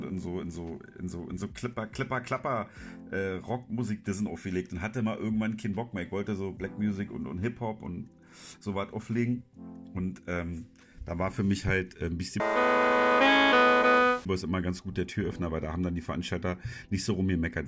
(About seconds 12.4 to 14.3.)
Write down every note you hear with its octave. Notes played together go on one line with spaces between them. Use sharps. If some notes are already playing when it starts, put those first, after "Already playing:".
Already playing: A2 G#3
B3
C#4
B3
B3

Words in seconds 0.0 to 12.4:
in so in so in so in so Clipper Clipper Klapper äh, Rockmusik Dissen aufgelegt und hatte mal irgendwann keinen Bock mehr. Ich wollte so Black Music und und Hip Hop und so was auflegen und ähm, da war für mich halt äh, Beastie